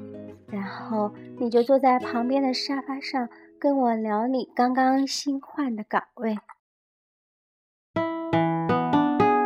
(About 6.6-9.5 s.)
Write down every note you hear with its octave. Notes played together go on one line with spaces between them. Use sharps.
E4
E3
B3
D4
G#4